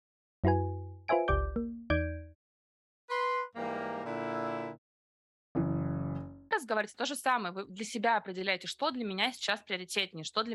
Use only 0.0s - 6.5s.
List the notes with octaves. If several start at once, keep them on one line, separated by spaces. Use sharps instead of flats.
F#2 E4 F#4 B4 G#5
F4 B4 C5 E5 G#5 D7
G1 C#2 G4 D5 D6 G6
A#3
E2 D#4 D5 G6 G#6 D7
B4 C6
G#2 E3 G3 A#3
A#2 D3 E4
F#1 E3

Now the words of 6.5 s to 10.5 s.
разговариваете, то же самое, вы для себя определяете, что для меня сейчас приоритетнее, что для